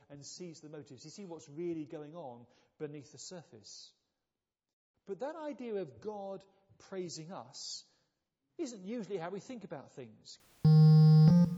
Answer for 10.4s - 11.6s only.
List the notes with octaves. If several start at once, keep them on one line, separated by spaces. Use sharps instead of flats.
D#3
F3